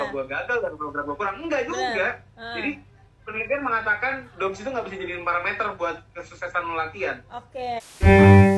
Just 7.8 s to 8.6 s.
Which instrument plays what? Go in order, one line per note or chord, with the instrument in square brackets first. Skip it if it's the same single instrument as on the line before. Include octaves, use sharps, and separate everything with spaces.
[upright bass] F#2 [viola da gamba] G3
[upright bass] G2